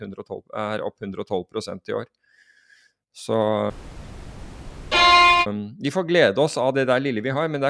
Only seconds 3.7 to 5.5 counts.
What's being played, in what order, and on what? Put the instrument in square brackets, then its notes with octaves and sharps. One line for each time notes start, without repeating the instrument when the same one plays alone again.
[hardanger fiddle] F4